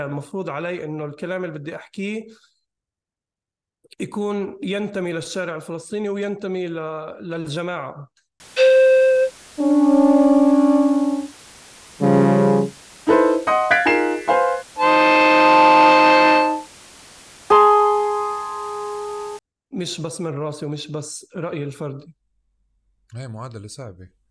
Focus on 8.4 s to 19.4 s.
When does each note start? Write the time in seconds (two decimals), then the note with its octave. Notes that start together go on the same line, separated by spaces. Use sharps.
8.58 C5
9.60 C#4 D4
12.02 C#3 F3 G3
13.07 D#4 E4 A4 B4 C5
13.47 D#5 F#5 C6 D#6
13.71 F5 F#6 G#6 A6 B6 D7
13.85 D#4 F4 G#4 A#4 C7 E7
14.28 B4 C5 F5 G#5 C6
14.79 D#4 C5 A5
17.50 G#4 A5 C6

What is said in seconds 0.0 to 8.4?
المفروض علي إنه الكلام اللي بدي أحكيه يكون ينتمي للشارع الفلسطيني وينتمي ل- للجماعة